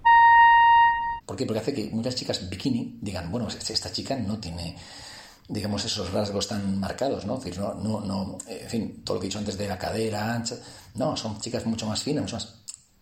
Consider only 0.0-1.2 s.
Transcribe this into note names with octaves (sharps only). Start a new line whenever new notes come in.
A#5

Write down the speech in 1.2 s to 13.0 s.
¿Por qué? Porque hace que muchas chicas bikini digan, bueno, esta chica no tiene digamos, esos rasgos tan marcados, ¿no? decir, no, no, no, en fin, todo lo que he dicho antes de la cadera ancha, no, son chicas mucho más finas, mucho más